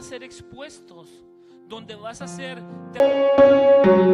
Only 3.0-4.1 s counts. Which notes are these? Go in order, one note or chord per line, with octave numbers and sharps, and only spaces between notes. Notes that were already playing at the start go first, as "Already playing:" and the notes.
Already playing: C#4
C#4
F#3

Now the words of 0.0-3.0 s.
ser expuestos, donde vas a ser, te